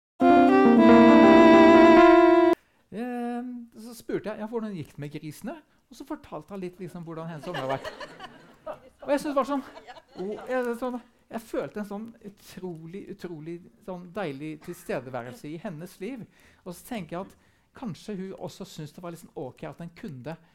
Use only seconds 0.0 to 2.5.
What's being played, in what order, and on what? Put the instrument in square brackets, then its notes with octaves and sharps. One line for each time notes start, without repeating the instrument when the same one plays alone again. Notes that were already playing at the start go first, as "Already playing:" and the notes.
[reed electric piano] C4 [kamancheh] F4
[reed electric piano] D4
C4
[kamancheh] G4
[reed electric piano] A#3
[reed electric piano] A3 [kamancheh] E4
[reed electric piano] A#3
D4
G4
F4
G4
F4
F4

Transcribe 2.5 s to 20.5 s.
eh, så spurte jeg ja, hvordan gikk det med grisene, og så fortalte hun litt liksom, hvordan hennes sommer har vært. Og jeg synes det var sånn, oh, jeg, sånn jeg følte en sånn utrolig, utrolig sånn deilig tilstedeværelse i hennes liv. Og så tenker jeg at kanskje hun også syntes det var liksom ok at en kunde